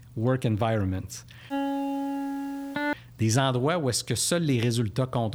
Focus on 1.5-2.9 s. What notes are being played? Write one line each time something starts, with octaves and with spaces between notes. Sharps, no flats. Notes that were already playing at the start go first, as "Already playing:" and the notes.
Already playing: C#4
D4